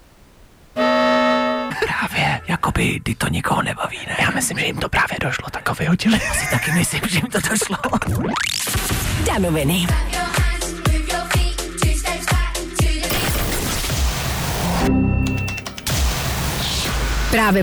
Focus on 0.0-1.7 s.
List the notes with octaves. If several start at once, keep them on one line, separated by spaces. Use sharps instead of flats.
B3 A4 C#5 D#5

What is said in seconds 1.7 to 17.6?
právě, jakoby ty to nikoho nebaví, ne? Já myslím, že jim to právě došlo, tak ho vyhodili. Já si taky myslím, že jim to došlo. Danoviny. Právě